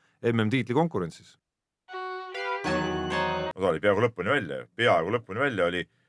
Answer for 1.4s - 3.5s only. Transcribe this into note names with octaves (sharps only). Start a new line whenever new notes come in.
F#4
G4 B4 F5
E2 D#3 F#3 G#5 A5 F#6
D#4 C5 C#5 A5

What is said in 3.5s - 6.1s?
no ta oli peaaegu lõpuni välja, peaaegu lõpuni välja oli,